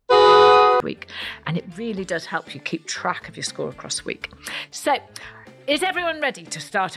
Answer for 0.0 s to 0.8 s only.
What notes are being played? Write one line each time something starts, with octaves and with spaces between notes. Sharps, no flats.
F#4 G#4 B4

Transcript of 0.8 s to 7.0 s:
week. And it really does help you keep track of your score across the week. So, is everyone ready to start